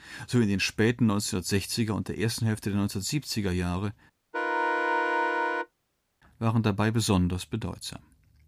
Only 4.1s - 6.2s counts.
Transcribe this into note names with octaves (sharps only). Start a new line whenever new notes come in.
D#4 F4 A#4 B4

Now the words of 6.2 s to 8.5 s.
waren dabei besonders bedeutsam.